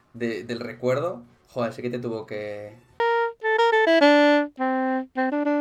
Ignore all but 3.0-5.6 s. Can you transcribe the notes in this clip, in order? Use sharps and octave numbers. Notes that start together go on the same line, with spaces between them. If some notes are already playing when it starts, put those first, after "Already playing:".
Already playing: A#4
A4
A#4
A4
E4
D4
C4
C4
D4
D4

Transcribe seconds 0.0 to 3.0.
de- del recuerdo, joder, sí que te tuvo que,